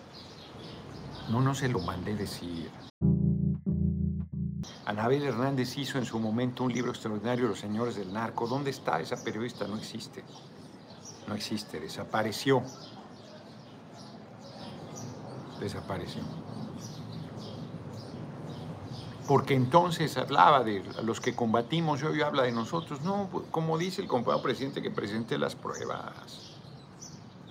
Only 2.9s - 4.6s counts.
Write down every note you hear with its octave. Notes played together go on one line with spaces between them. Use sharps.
E2 C#3 E3 G3
E2 C#3 E3 G3
E2 C#3 E3 G3